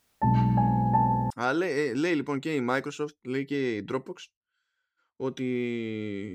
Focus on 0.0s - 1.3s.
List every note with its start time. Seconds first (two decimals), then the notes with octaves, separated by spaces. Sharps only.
0.22 B1 B2 G#3 A5
0.57 G#5
0.93 A5